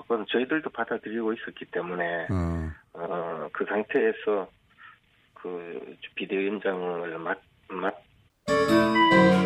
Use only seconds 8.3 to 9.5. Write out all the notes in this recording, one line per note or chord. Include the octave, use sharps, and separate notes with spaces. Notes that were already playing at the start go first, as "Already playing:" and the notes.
C#4 A4 D5
A3 E4 A5 D#6
B5
F#2 D3 C5
A#4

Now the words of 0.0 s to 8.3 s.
그건 저희들도 받아들이고 있었기 때문에 어, 어, 그 상태에서 그 비대위원장을 맡, 맡